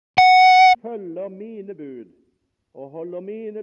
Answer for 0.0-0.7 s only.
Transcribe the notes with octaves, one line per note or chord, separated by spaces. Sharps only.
F#5